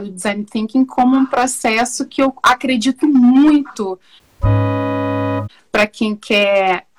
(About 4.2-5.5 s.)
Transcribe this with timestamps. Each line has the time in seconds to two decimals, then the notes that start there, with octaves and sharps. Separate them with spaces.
4.43 G#2 C#4 B4 D#5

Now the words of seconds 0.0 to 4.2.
do design thinking como um processo que eu acredito muito